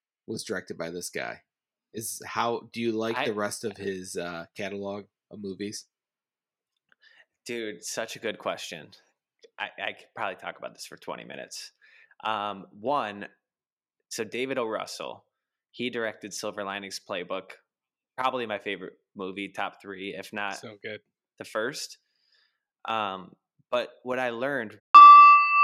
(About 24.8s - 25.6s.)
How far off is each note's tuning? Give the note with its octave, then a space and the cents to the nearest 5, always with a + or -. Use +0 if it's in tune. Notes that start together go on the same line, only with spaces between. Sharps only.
D6 -15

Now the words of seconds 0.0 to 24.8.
was directed by this guy. Is how do you like I- the rest of his uh, catalog of movies? Dude, such a good question. I, I could probably talk about this for 20 minutes. Um, one, so David O. Russell, he directed Silver Linings Playbook, probably my favorite movie, top three, if not so good. the first. Um, but what I learned